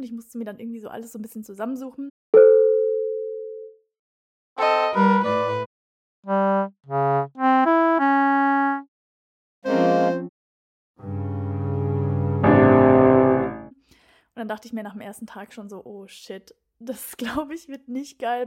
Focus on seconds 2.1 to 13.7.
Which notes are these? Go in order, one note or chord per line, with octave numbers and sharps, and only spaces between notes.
A4 C5
C4 A4 D#5
G3 A#4 B4
A2 B4 D5
G3
C#3
C4
E4
C#4
F3 G#3 A#3 C4 C#4 C5
G2 C#3
A1 C3 D4